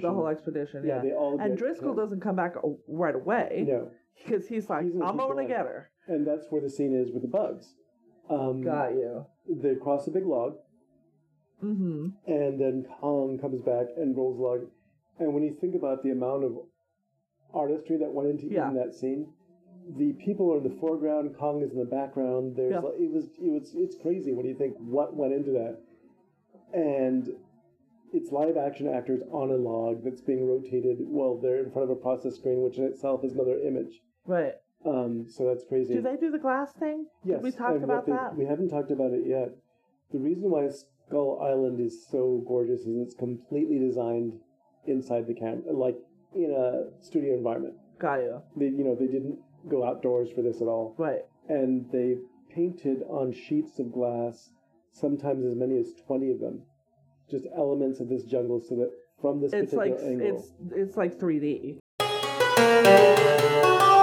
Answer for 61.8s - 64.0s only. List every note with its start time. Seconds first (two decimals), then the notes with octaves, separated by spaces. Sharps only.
62.00 G#4
62.23 C#4
62.40 B4
62.57 A#3
62.85 G3
62.97 G#3
63.17 D3
63.38 D3
63.63 F#4
63.80 G4